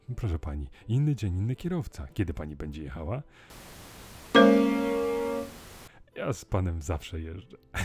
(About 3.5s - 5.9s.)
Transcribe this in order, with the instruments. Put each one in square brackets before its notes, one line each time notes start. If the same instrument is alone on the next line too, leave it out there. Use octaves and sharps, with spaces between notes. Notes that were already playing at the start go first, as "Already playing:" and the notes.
[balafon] G#3 C5 D6 [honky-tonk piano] A#3 C#4